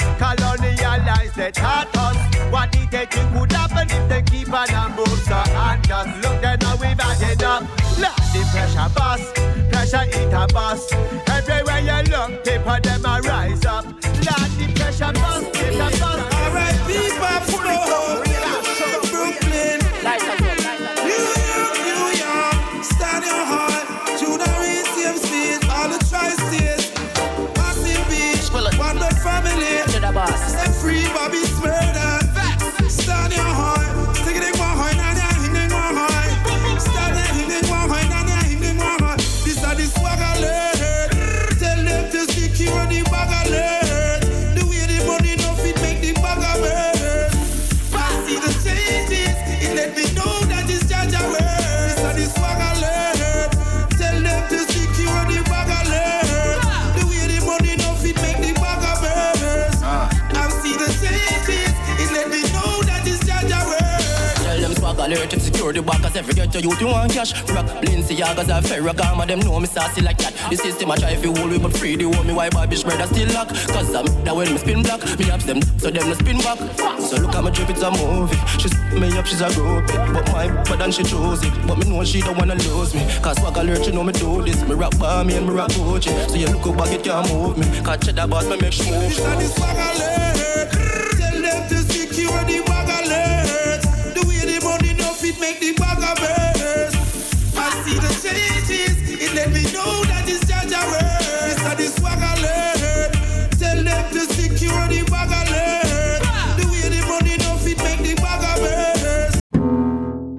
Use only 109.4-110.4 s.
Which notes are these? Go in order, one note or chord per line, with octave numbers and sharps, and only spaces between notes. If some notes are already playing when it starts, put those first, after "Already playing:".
E2 B2 C4